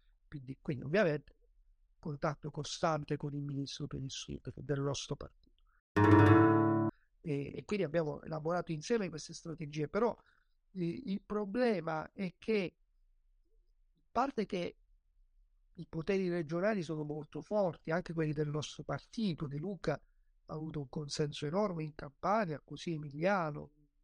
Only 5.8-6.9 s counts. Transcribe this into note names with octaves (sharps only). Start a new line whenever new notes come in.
G#2
A2
G#2
D3
A2